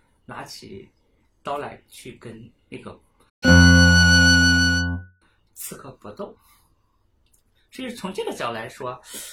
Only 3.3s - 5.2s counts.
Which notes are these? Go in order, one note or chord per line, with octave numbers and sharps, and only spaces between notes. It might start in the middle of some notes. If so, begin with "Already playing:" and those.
F2 C4 F#6